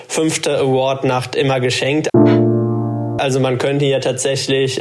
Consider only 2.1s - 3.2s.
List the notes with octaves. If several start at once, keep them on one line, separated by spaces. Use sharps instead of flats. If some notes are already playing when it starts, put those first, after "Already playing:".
A#2 A3 D4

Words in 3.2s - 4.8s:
Also man könnte ja tatsächlich